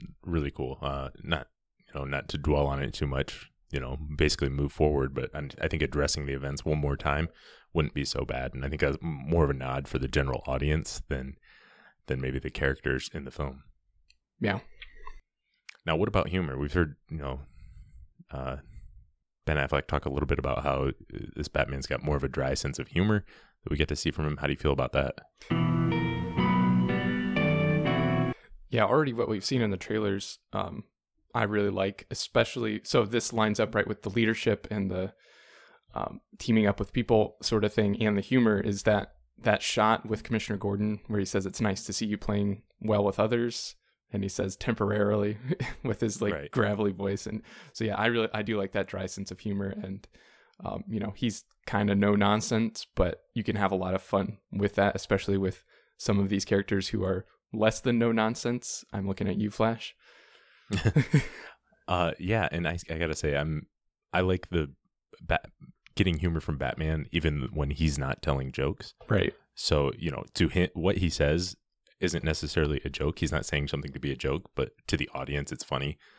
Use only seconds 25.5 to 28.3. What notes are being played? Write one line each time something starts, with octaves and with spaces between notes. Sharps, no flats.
B2 E3
F2 A#4
B1 A2 F#3 B3 B5
G3 B3
F#2 D#3 A4 D5
B1 B2 E3 C4 E4 F#4